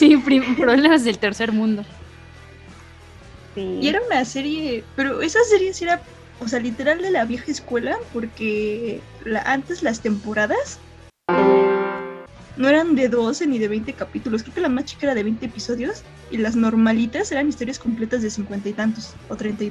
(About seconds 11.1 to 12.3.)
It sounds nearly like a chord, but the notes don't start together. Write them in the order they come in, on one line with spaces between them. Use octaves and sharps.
F3 C4 G3 G4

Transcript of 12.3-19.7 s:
no eran de 12 ni de 20 capítulos, creo que la más chica era de 20 episodios, y las normalitas eran historias completas de 50 y tantos, o 30 y